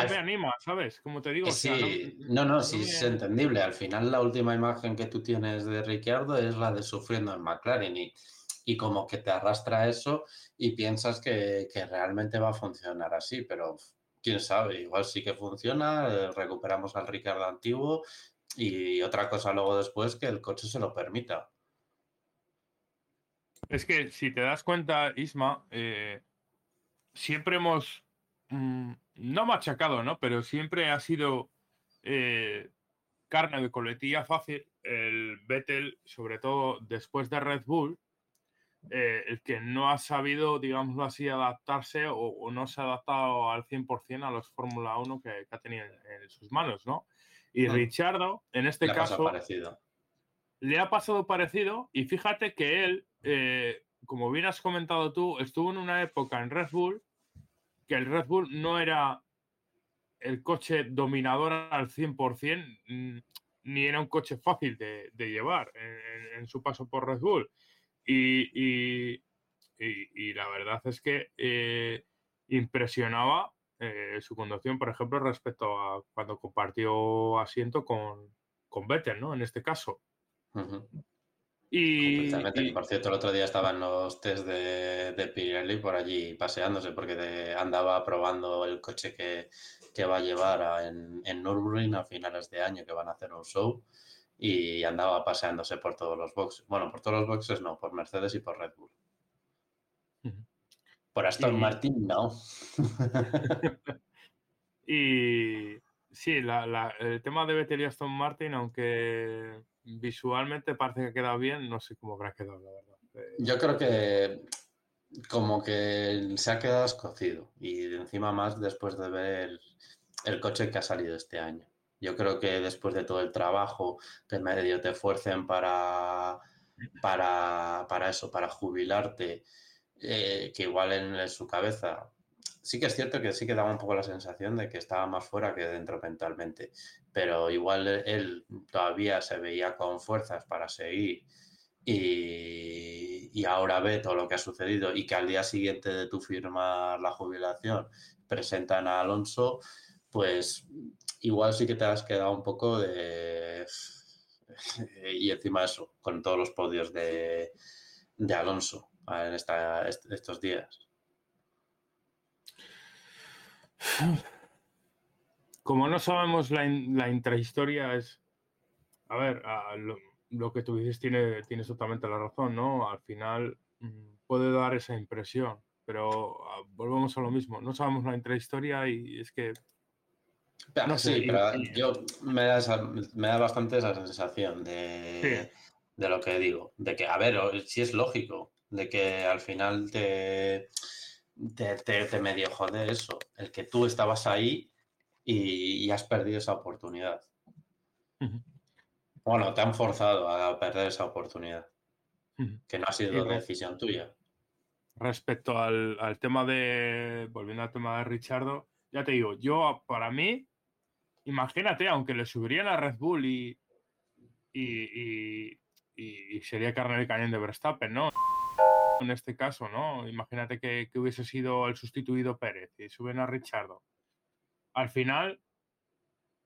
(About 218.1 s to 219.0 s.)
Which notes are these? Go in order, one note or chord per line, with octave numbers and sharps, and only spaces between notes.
C6
C5 D#5 G#5 A5 F#6